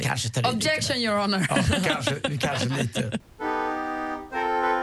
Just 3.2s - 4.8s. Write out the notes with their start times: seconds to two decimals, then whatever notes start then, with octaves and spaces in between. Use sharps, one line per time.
3.40 B3 D#4 G4 A4 B4
4.32 C4 F4 A4 A#4 C5
4.62 A4 B4